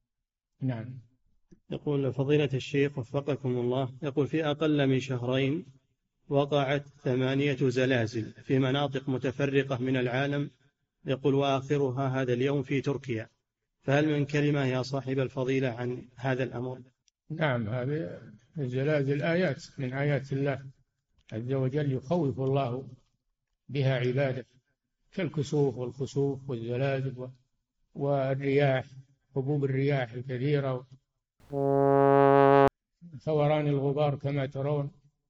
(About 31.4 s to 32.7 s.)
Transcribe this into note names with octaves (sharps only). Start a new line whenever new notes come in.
C#3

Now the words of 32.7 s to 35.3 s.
ثوران الغبار كما ترون.